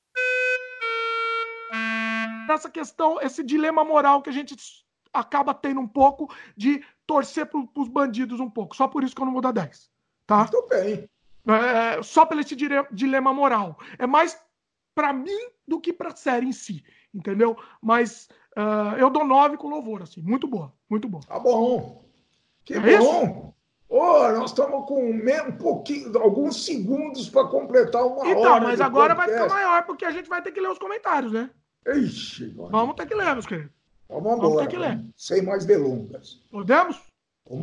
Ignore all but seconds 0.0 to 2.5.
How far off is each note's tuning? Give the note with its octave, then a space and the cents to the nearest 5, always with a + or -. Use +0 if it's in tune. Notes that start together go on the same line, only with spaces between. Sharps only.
B4 +40
A#4 -35
A3 +25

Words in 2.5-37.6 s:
essa questão, esse dilema moral que a gente acaba tendo um pouco de torcer para os bandidos um pouco. Só por isso que eu não vou dar 10. Tá? Muito bem. É, só pelo esse dilema moral. É mais para mim do que para a série em si, entendeu? Mas uh, eu dou 9 com louvor, assim. Muito boa, muito boa. Tá bom. Que é bom. Oh, nós estamos com um pouquinho, alguns segundos para completar uma então, hora. Então, mas agora podcast. vai ficar maior, porque a gente vai ter que ler os comentários, né? Ixi, vamos ter que ler, meus queridos. Então, vamos, vamos ter que ler. Sem mais delongas. Podemos? Vamos